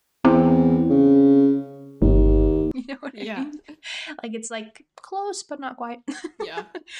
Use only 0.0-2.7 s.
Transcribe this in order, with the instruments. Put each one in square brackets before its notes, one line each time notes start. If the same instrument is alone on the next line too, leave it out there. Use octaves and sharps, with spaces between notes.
[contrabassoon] E2 [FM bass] C4
[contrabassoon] C#3
[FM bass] G1 [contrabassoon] D#2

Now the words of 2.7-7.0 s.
You know what I Yeah. mean? Like it's like close but not quite. yeah,